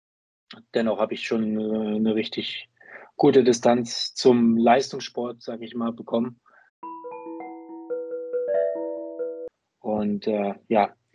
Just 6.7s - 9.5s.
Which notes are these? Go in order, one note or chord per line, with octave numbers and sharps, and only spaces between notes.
E4 B5
B4
A5
E4
F#5
E4
E4
B4
B4
B4
D5
B4 E5
E4
E4
B4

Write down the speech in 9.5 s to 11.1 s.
Und äh, ja,